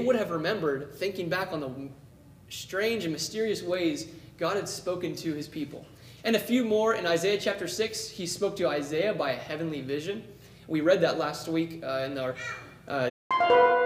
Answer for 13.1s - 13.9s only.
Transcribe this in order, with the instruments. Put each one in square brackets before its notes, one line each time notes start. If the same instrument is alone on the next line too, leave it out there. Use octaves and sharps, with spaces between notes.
[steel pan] C6
F5
B4